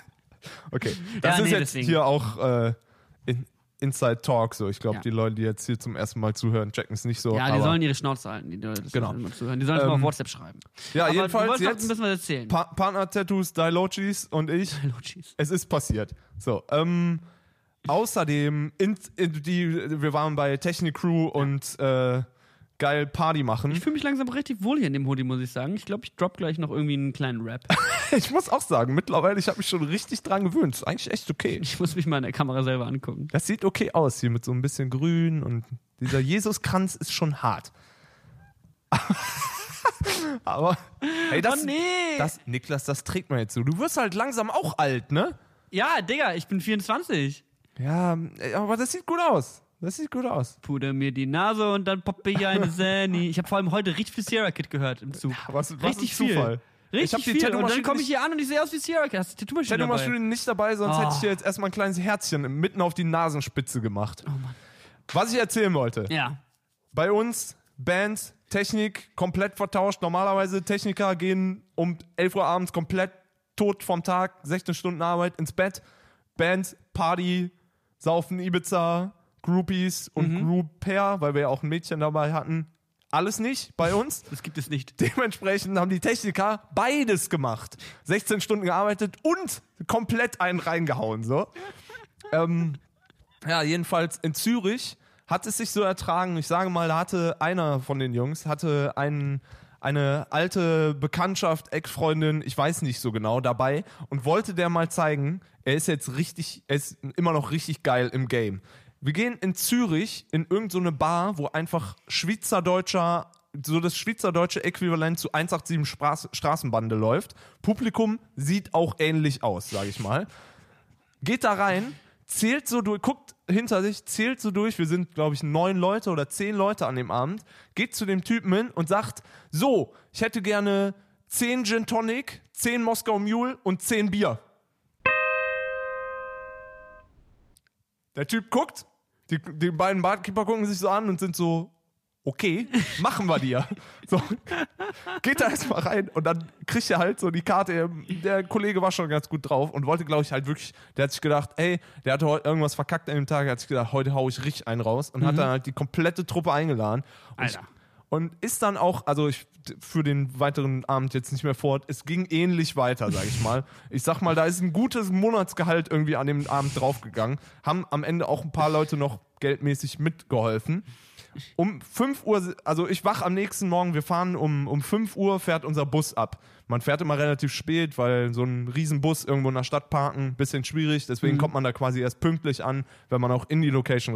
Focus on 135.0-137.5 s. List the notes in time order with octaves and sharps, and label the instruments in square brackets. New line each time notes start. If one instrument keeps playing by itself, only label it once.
[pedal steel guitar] C5 D#5